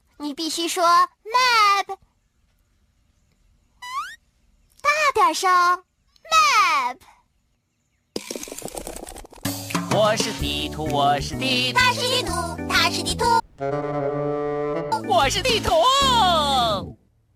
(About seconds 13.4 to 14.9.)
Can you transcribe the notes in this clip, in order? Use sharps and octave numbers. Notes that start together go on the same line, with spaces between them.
C#3
D3
D3
D3
C#3
D3
E3